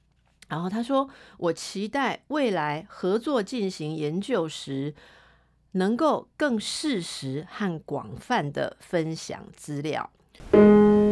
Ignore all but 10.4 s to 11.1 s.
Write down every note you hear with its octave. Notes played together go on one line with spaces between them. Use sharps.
G#3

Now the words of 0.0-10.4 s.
然后他说，我期待未来合作进行研究时，能够更适时和广泛的分享资料。